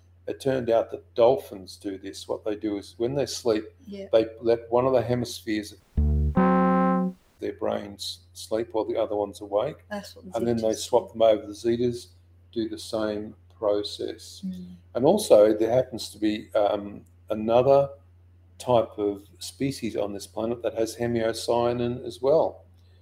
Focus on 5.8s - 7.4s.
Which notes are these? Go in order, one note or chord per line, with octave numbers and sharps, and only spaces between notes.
D2
F#3 C4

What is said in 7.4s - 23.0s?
their brains sleep while the other one's awake, that's what. the and then they swap them over. The zetas do the same process. Mm. And also, there happens to be um, another type of species on this planet that has hemocyanin as well.